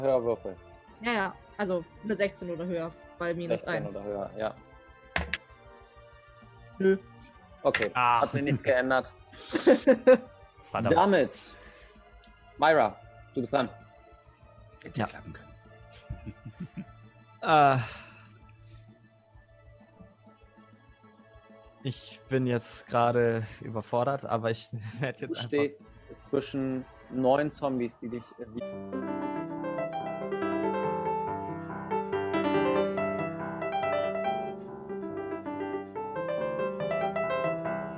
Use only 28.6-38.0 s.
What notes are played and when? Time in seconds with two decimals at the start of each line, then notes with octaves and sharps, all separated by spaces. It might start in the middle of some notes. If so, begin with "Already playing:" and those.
Already playing: C2 G3 D5
28.72 G2
28.93 G3 C4
29.02 E4
29.07 D4
29.14 C2
29.22 D4
29.36 E3 E4
29.50 D4
29.57 C2
29.64 C5
29.78 E3 E5
29.93 G5
30.00 C2
30.06 E5
30.21 G3 C5
30.32 G4
30.42 G2 E4
30.52 E4
30.63 G3 A4
30.74 C5
30.83 E2 A4
31.05 G3 A4
31.27 G2
31.49 E3
31.69 C2
31.90 G3 A4
32.12 G2 G4
32.34 G3 E4
32.44 D4
32.54 E2 G4
32.65 C5
32.76 G3 D5
32.97 G2 E5
33.19 E3 E5
33.40 C2
33.61 G3 E5
33.72 G5
33.82 G2 E5
33.93 D5
34.03 G3 E5
34.15 E5
34.24 D2 G5
34.46 G3
34.68 C2
34.89 G3 G4
35.02 E4
35.10 G2
35.17 G4
35.31 G3 E4
35.46 D4
35.53 G2
35.60 G4
35.73 G3 G4
35.95 C2 A4
36.16 E3 C5
36.28 D5
36.38 D2 C5
36.59 G3 C5
36.80 E2 D5
36.91 E5
37.01 G3 G5
37.16 E5
37.23 C2
37.30 C5
37.44 E3 E5
37.65 C2 E5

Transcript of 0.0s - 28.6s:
höher würfelst. Ja, ja. Also eine 16 oder höher bei minus 16 1. oder höher, ja. Nö. Okay, Ah. hat sich nichts geändert. Verdammt. Damit, Myra, du bist dran. Hätte Ja. klappen können. Äh, ich bin jetzt gerade überfordert, aber ich werde Du jetzt einfach. stehst zwischen neun Zombies, die dich, die